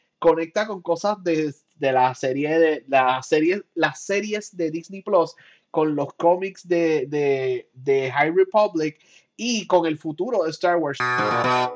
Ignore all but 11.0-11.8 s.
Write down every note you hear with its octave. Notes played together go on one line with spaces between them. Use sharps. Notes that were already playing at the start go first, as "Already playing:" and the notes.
Already playing: B2
G#2
A#2
B2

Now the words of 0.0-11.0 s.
conecta con cosas de, de la serie de la serie, las series de Disney Plus con los cómics de, de, de High Republic y con el futuro de Star Wars.